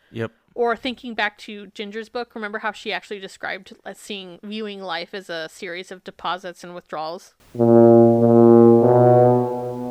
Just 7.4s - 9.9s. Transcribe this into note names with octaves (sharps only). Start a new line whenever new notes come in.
A#2
A#2
B2